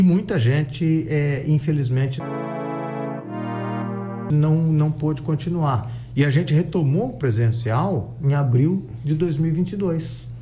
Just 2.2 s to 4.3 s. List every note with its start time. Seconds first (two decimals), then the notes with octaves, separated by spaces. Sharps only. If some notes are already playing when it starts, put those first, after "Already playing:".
Already playing: C#3 E3 A3 E4
3.18 A#2 G3 D#4 F4